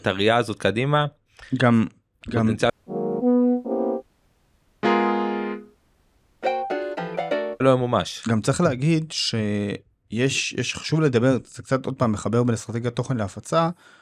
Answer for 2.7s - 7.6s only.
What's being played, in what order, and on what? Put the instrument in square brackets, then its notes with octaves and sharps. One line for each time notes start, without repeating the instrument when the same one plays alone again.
[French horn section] D#3 F#3 G#3 A#3
B3
A#3 B3 C#4 E4 G4 C5
[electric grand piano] G#3 B3 F4 G#4 A#4
[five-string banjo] A#3 F#4 C5 D5 G5
D4 F4 F#4 G#4
E3 F3 G4 A4
E3 D5 F5 F#5
A3 D4 F#4 A#4 D5